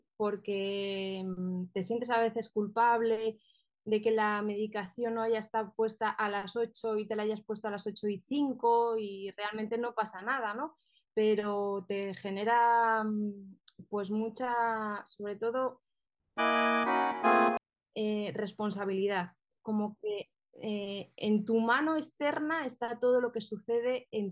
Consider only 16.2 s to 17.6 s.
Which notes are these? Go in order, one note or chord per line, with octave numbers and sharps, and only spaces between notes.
A#3 E4 D#5 G#5 D6 F#6
C#4 D#4 F#4 B5
A3 A#3 C4 F4 G#4 G#5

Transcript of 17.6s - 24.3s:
eh, responsabilidad, como que eh, en tu mano externa está todo lo que sucede en